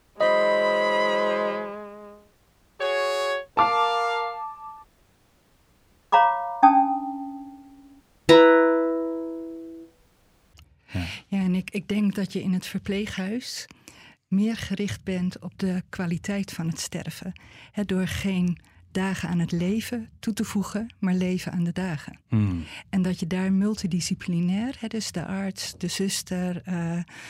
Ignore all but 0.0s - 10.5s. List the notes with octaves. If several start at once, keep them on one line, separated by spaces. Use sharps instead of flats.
E3 F#3 G#3 C5 D#5 B5
F#4 G#4 C#5
A#4 F5 A5 D6
C#5 F5 A#5 B5 D6
C#4 D4 G5 A5 D#6
E4 B4 A#5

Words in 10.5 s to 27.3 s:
Ja, ja en ik, ik denk dat je in het verpleeghuis meer gericht bent op de kwaliteit van het sterven. He, door geen dagen aan het leven toe te voegen, maar leven aan de dagen. Hmm. En dat je daar multidisciplinair, hè, dus de arts, de zuster, uh,